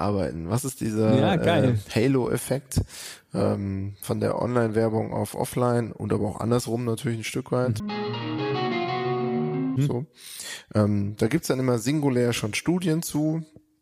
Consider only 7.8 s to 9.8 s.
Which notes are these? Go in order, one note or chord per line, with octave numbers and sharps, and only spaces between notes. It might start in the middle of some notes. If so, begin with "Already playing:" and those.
Already playing: G#3
A#2 G#4 G#5
A#2
A#4 A#5
D#4
C3 G#4 G#5
A#3 F#4 F#5
F3 F4 F5
C3 F#4 F#5
C3
A#3
D#3
C4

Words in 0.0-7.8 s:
arbeiten. Was ist dieser Ja. Äh, Halo-Effekt ähm, von der Online-Werbung auf Offline und aber auch andersrum natürlich ein Stück weit.